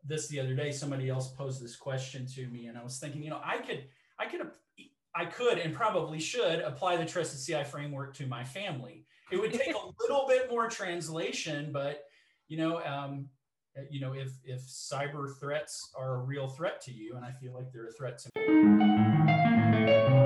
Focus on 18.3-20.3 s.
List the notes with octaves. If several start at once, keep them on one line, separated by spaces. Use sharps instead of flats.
A4
D#4
G#3
F#5
A2
D#3
F5
A#3
A2
A3
C#5
C3